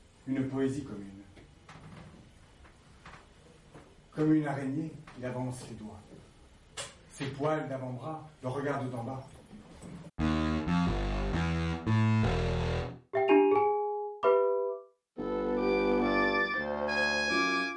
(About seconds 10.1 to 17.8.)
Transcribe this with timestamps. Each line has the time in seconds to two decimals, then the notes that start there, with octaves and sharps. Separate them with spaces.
10.19 D#2
10.67 F2
10.87 G1
11.33 E2
11.87 A2
12.23 E1
13.13 G4 E5 G5
13.28 D4 F4 G4 G#5 D#7 F7
13.51 G#4 G#5
14.23 G4 B4 E5 B5 D6
15.18 G1 B3 A4
15.59 G4 D6
16.01 G2 D6 A6
16.58 D2 C5
16.89 G#5
17.30 F#2 F4 D6